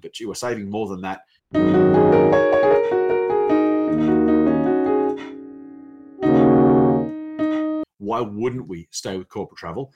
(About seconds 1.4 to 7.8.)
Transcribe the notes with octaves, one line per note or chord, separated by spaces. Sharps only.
G#1 F#2 D#3 F#3 D#4
F#4
G#4
A#4
C#5
C#5
G#4
A#4
F#4
A#4
G#4
D#4
D#2 D#3 A#3 D#4
D#4
F#4
D#4
C#4
F#4
G#4
D#2 C#3 A#3 C#4 D#4 F#4
D#4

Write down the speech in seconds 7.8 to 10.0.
Why wouldn't we stay with corporate travel?